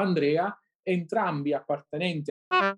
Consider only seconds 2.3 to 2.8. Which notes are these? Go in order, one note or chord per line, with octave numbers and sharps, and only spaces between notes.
F#4
G3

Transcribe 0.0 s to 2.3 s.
Andrea, entrambi appartenenti